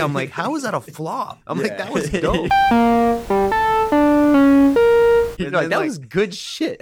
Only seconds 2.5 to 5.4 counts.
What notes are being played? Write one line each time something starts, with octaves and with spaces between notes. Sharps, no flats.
G5
A#3
G3
A4
D4
C#4
A#4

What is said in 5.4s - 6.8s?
Like, that like, was good shit.